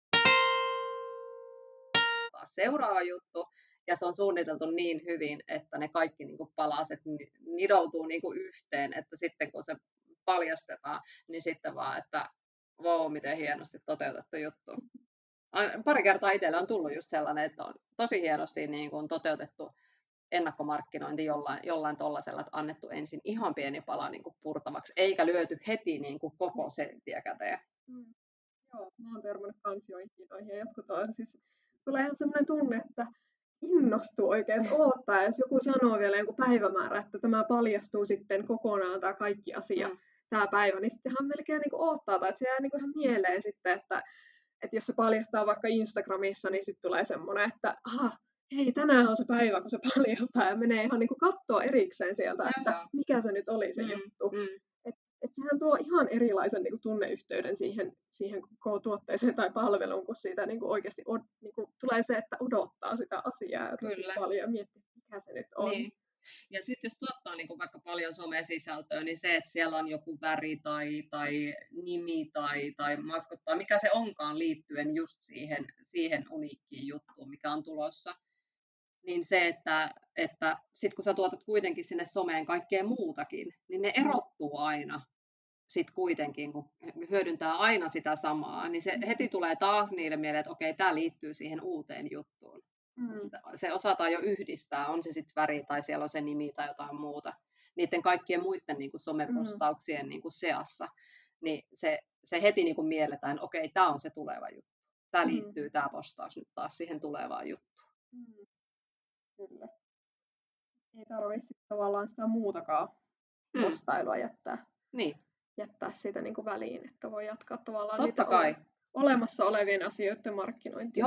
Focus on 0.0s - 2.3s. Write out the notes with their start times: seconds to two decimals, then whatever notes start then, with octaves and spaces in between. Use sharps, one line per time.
0.13 A#4
0.25 C5
1.94 A#4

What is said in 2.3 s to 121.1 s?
taas seuraava juttu, ja se on suunniteltu niin hyvin, että ne kaikki niin kuin palaset nidoutuu niin kuin yhteen, että sitten kun se paljastetaan, niin sitten vaan, että wow, miten hienosti toteutettu juttu. Pari kertaa itselle on tullut just sellainen, että on tosi hienosti niin kuin toteutettu ennakkomarkkinointi jollain, jollain tuollaisella, että annettu ensin ihan pieni pala niin kuin purtavaksi, eikä lyöty heti niin kuin koko senttiä käteen. Mm. Joo, mä oon törmännyt kansioihin noihin, ja jotkut on siis, tulee ihan semmoinen tunne, että innostuu oikein, ja jos joku sanoo vielä joku päivämäärä, että tämä paljastuu sitten kokonaan tämä kaikki asia mm. tämä päivä, niin sittenhän melkein niin kuin oottaa, tai että se jää niin kuin ihan mieleen sitten, että, että jos se paljastaa vaikka Instagramissa, niin sitten tulee semmoinen, että aha, hei, tänään on se päivä, kun se paljastaa ja menee ihan niin kuin katsoa erikseen sieltä, että mikä se nyt oli se mm, juttu. Mm. Et, että sehän tuo ihan erilaisen niin kuin, tunneyhteyden siihen, siihen koko tuotteeseen tai palveluun, kun siitä niin kuin, oikeasti od, niin kuin, tulee se, että odottaa sitä asiaa tosi Kyllä. paljon ja miettii, mikä se nyt on. Niin. Ja sitten jos tuottaa niin kuin vaikka paljon somesisältöä, niin se, että siellä on joku väri tai, tai nimi tai, tai maskottaa, mikä se onkaan liittyen just siihen, siihen uniikkiin juttuun, mikä on tulossa, niin se, että, että sitten kun sä tuotat kuitenkin sinne someen kaikkea muutakin, niin ne erottuu aina sitten kuitenkin, kun hyödyntää aina sitä samaa, niin se heti tulee taas niille mieleen, että okei, tämä liittyy siihen uuteen juttuun. Mm. Sitä, se osataan jo yhdistää, on se sitten väri tai siellä on se nimi tai jotain muuta. Niiden kaikkien muiden niin kuin somepostauksien mm. niin kuin seassa, niin se, se heti niin kuin mielletään, että okei, tämä on se tuleva juttu. Tämä mm. liittyy, tämä postaus nyt taas siihen tulevaan juttuun. Mm. Kyllä. Ei tarvitse tavallaan sitä muutakaan mm. postailua jättää. Niin. Jättää siitä niin kuin väliin, että voi jatkaa tavallaan Totta niitä kai. Ole olemassa olevien asioiden markkinointia.